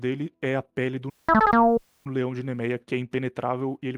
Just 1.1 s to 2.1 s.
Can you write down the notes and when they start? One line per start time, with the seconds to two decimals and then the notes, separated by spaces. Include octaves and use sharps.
1.28 E4
1.35 A3
1.41 A4
1.47 G#4
1.53 A#3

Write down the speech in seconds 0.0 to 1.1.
dele, é a pele do